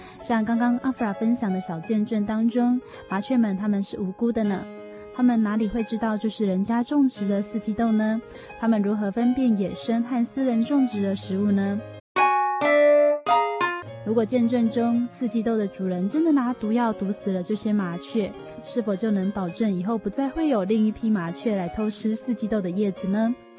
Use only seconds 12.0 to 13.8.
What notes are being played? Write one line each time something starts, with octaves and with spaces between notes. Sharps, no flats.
F#4 G#5
D4 E5
G#4 F5 A#5
F4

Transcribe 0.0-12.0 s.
像刚刚阿弗拉分享的小见证当中，麻雀们他们是无辜的呢，他们哪里会知道这是人家种植的四季豆呢？他们如何分辨野生和私人种植的食物呢？